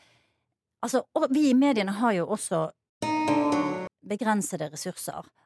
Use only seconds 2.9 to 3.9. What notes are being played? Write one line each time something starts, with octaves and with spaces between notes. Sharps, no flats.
D#4
D3
F#3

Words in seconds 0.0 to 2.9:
Altså, vi i mediene har jo også